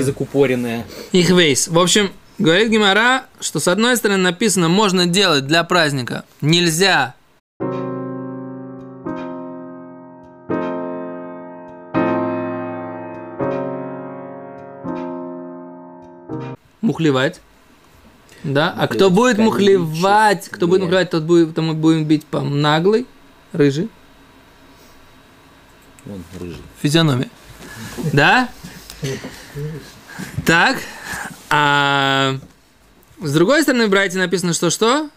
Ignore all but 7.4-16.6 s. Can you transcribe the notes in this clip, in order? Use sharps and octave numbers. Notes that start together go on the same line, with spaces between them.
C3 D#3 F#3 C4
F3 C4 D#4
F3 A3 C4 D#4
A2 F3 C4 D#4
C#3 F#3 C4 D#4
F3 C4 D#4
C3 D#3 A#3 D#4